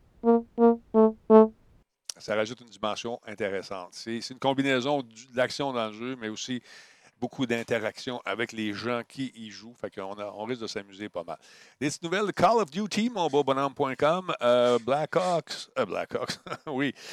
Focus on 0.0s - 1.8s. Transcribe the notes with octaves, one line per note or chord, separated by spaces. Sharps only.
A#3
A#3
A3
A3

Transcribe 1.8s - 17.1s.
ça rajoute une dimension intéressante. C'est une combinaison de l'action dans le jeu, mais aussi beaucoup d'interactions avec les gens qui y jouent. Fait qu'on a- on risque de s'amuser pas mal. Des nouvelles Call of Duty, mon beau bonhomme.com. Euh, Black Ops, euh, Black Ops, oui,